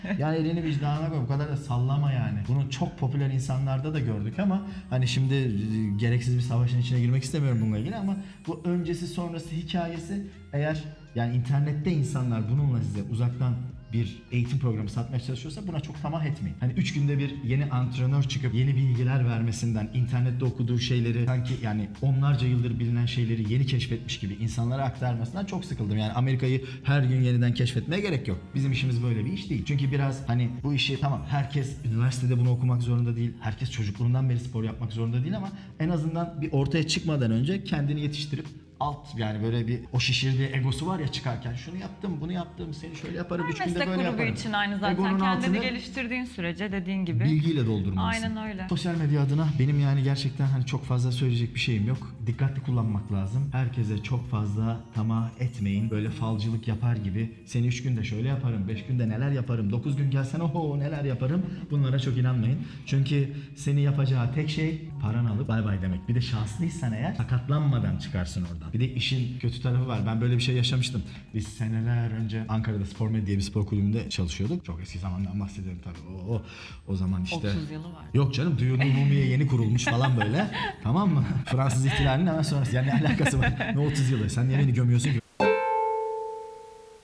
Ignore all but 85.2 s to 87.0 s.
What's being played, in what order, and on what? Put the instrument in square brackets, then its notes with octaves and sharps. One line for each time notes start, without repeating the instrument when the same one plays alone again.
[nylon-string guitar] A4 A#4 C5 A5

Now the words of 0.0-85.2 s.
Yani elini vicdanına koy. Bu kadar da sallama yani. Bunu çok popüler insanlarda da gördük ama hani şimdi gereksiz bir savaşın içine girmek istemiyorum bununla ilgili ama bu öncesi sonrası hikayesi eğer yani internette insanlar bununla size uzaktan bir eğitim programı satmaya çalışıyorsa buna çok tamah etmeyin. Hani 3 günde bir yeni antrenör çıkıp yeni bilgiler vermesinden, internette okuduğu şeyleri sanki yani onlarca yıldır bilinen şeyleri yeni keşfetmiş gibi insanlara aktarmasından çok sıkıldım. Yani Amerika'yı her gün yeniden keşfetmeye gerek yok. Bizim işimiz böyle bir iş değil. Çünkü biraz hani bu işi tamam herkes üniversitede bunu okumak zorunda değil. Herkes çocukluğundan beri spor yapmak zorunda değil ama en azından bir ortaya çıkmadan önce kendini yetiştirip alt yani böyle bir o şişirdiği egosu var ya çıkarken şunu yaptım bunu yaptım seni şöyle yaparım üç günde Meslek böyle grubu yaparım. için aynı zaten Egonun kendini altını geliştirdiğin sürece dediğin gibi. bilgiyle doldurmalısın. Aynen öyle. Sosyal medya adına benim yani gerçekten hani çok fazla söyleyecek bir şeyim yok. Dikkatli kullanmak lazım. Herkese çok fazla tamah etmeyin. Böyle falcılık yapar gibi seni 3 günde şöyle yaparım, 5 günde neler yaparım, 9 gün gelsen oho neler yaparım. Bunlara çok inanmayın. Çünkü seni yapacağı tek şey paran alıp bay bay demek. Bir de şanslıysan eğer sakatlanmadan çıkarsın oradan. Bir de işin kötü tarafı var. Ben böyle bir şey yaşamıştım. Biz seneler önce Ankara'da Spor Med diye bir spor kulübünde çalışıyorduk. Çok eski zamandan bahsediyorum tabii. O, o zaman işte. 30 yılı var. Yok canım Duyurlu Umumiye yeni kurulmuş falan böyle. tamam mı? Fransız ihtilalinin hemen sonrası. Yani ne alakası var? Ne 30 yılı? Sen niye beni gömüyorsun ki?